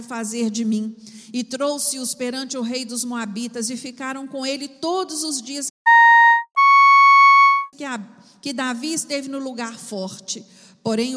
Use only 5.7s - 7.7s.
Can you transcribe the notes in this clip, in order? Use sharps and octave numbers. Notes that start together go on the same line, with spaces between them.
A#5
C#6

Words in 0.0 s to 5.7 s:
fazer de mim. E trouxe-os perante o rei dos Moabitas e ficaram com ele todos os dias